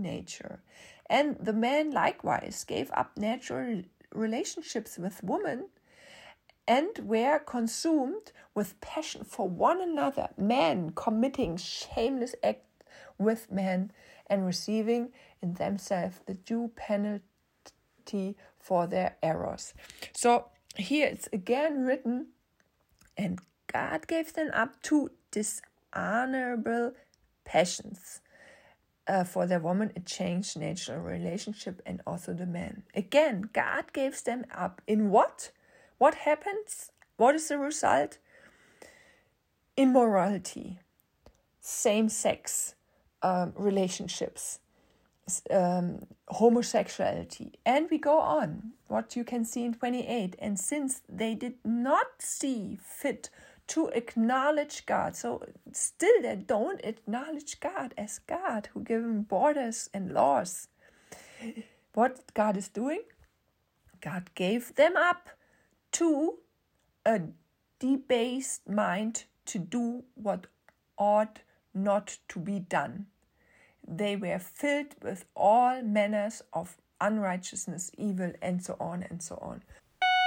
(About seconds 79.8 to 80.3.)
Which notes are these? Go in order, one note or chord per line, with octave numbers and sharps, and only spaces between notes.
F#5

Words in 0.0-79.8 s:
nature. And the man likewise gave up natural relationships with women and were consumed with passion for one another, men committing shameless acts with men and receiving in themselves the due penalty for their errors. So here it's again written, and God gave them up to dishonorable passions. Uh, for the woman, it changed natural relationship and also the man. Again, God gives them up. In what? What happens? What is the result? Immorality, same sex um, relationships, um, homosexuality, and we go on. What you can see in 28. And since they did not see fit to acknowledge God, so still they don't acknowledge God as God who gave them borders and laws. What God is doing? God gave them up to a debased mind to do what ought not to be done they were filled with all manners of unrighteousness, evil, and so on and so on.